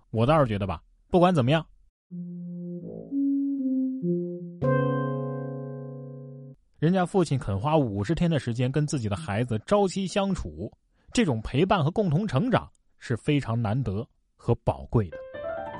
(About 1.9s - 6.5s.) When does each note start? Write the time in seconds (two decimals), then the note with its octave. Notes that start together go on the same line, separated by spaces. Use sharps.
2.12 F3
2.82 A1
3.12 C#4
3.59 C4
4.02 F3
4.62 C#3 B3 C5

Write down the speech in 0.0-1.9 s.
我倒是觉得吧，不管怎么样，